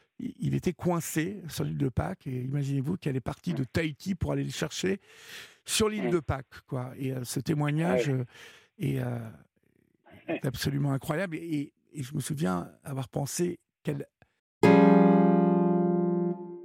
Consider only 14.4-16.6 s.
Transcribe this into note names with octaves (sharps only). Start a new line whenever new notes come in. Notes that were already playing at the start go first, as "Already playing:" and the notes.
F3 G3 C#4 G#4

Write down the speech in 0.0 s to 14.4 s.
il était coincé sur l'île de Pâques et imaginez-vous qu'elle est partie de Tahiti pour aller le chercher sur l'île de Pâques. Quoi. Et euh, ce témoignage est, est absolument incroyable. Et, et je me souviens avoir pensé quel,